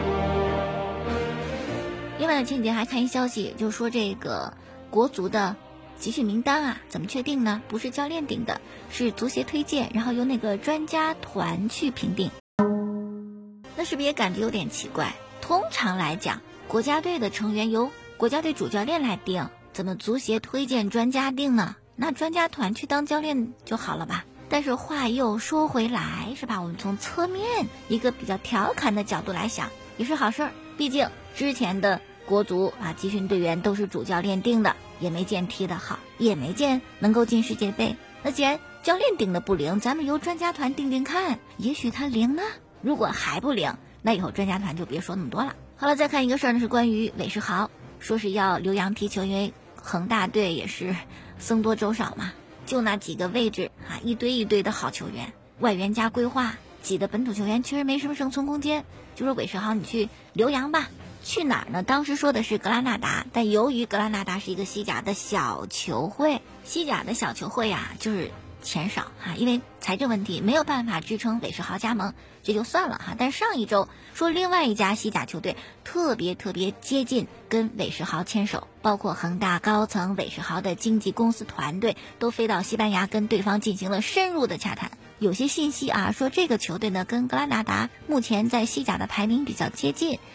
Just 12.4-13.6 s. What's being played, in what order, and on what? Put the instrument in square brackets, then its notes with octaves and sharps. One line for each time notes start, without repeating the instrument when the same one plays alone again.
[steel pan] G#3